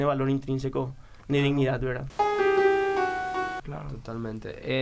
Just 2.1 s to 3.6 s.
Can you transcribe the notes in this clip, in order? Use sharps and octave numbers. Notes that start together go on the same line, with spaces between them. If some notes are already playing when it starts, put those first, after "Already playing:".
G#4
G4
G4
F#4
F#4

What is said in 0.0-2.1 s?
valor intrínseco ni dignidad, ¿verdad?